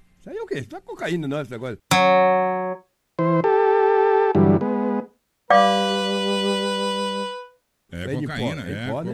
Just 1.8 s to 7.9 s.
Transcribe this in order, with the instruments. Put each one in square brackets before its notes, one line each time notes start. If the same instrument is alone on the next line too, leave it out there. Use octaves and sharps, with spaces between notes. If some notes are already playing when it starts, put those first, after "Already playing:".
[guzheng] F#3
[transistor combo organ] E3 C5
G4 A4
G2 D3 E3 F#3 G3
G#3 B3
[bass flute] G3 [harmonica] B4 [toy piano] D5 F5 D6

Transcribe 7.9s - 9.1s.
É, é cocaína, é, é pó, né?